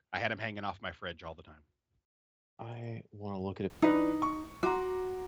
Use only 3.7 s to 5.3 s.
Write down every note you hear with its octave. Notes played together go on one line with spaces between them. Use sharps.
E3 D4 D#4 B4
C#6
F#4 A#5 C6 D6